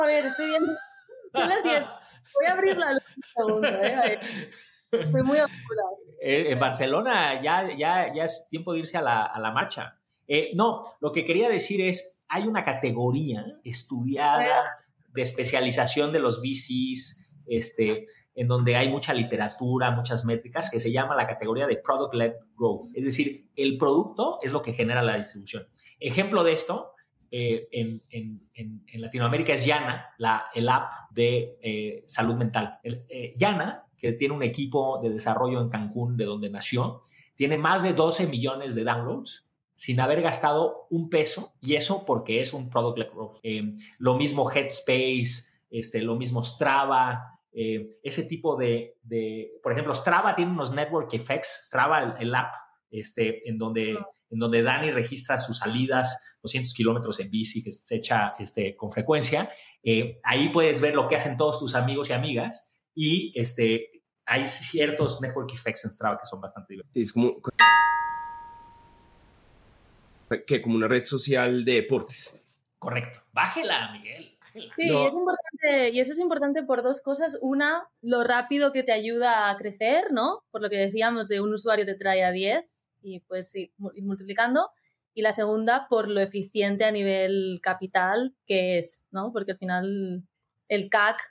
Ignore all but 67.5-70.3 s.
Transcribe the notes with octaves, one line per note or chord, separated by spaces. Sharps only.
A#5 D#6 G#6 A#6 B6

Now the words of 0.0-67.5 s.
a ver, estoy viendo. Son las 10. Voy a abrir la luz un segundo, ¿eh? Estoy muy oscura. Eh, en Barcelona ya, ya, ya es tiempo de irse a la, a la marcha. Eh, no, lo que quería decir es, hay una categoría estudiada de especialización de los VCs, este, en donde hay mucha literatura, muchas métricas, que se llama la categoría de Product-Led Growth. Es decir, el producto es lo que genera la distribución. Ejemplo de esto, eh, en, Latinoamérica es Yana, la, el app de eh, salud mental. El, eh, Yana, que tiene un equipo de desarrollo en Cancún, de donde nació, tiene más de 12 millones de downloads sin haber gastado un peso, y eso porque es un product-led growth. lo mismo Headspace, este, lo mismo Strava, ese tipo de, por ejemplo, Strava tiene unos network effects, Strava, el, app, este, en donde en donde Dani registra sus salidas, 200 kilómetros en bici que se echa este, con frecuencia. Eh, ahí puedes ver lo que hacen todos tus amigos y amigas y este, hay ciertos network effects en Strava que son bastante divertidos. Es como,